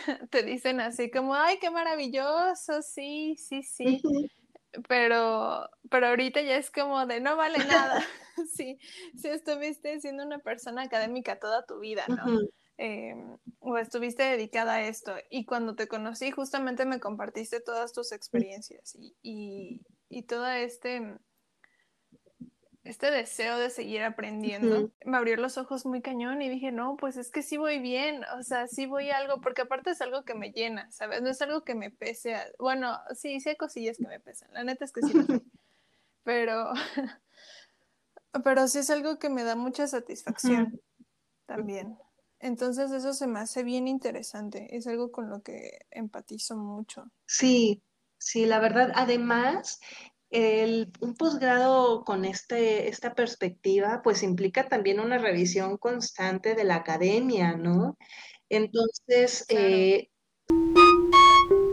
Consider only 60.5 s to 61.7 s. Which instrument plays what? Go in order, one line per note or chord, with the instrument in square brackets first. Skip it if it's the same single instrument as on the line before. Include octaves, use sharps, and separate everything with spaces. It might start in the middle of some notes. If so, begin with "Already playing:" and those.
Already playing: [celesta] E4
[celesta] F4 [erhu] D#6
[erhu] C#6
[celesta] G4